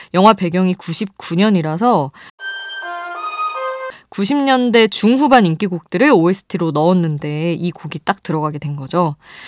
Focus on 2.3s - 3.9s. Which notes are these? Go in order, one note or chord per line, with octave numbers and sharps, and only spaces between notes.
G6
F4
D#6
C5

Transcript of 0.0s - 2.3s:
영화 배경이 99년이라서